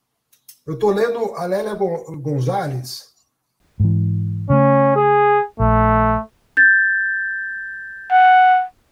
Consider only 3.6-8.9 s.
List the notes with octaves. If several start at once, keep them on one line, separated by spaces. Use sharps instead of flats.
G#2 E3
C#3 A3 C#4
G#4
A#1 A3
G6 A6
F#5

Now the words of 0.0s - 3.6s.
eu estou lendo a Lélia Gonzalez,